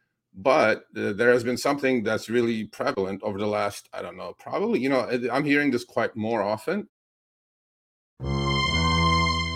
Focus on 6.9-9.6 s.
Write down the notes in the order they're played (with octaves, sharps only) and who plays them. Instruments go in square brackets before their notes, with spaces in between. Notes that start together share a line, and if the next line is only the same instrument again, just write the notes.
[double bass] C#2 [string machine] C6
[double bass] E2